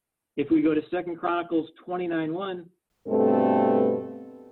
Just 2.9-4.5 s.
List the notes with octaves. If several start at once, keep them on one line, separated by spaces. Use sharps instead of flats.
G2 B2 A3 B3 C4 A4